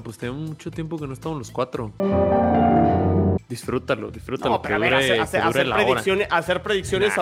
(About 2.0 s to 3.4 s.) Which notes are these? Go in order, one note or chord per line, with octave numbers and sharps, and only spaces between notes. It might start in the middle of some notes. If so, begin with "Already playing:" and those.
Already playing: G3 D5
F2
A#3 G5
F#5
D3 F5
F#5
E3
F#2
G3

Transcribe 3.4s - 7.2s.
Disfrútalo, disfrútalo. No, pero a ver, hacer, hacer, hacer predicciones, hacer predicciones nah.